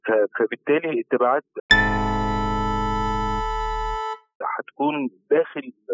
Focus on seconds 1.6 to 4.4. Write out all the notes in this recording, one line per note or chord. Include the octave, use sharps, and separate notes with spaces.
D#1 G#2 C3 A4 B5 A6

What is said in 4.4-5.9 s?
هتكون داخل